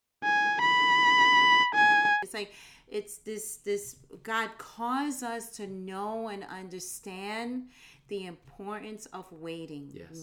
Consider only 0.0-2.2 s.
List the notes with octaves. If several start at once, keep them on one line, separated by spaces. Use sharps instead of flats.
G#5
B5
G#5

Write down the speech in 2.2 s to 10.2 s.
It's like it's this this God calls us to know and understand the importance of waiting, Yes.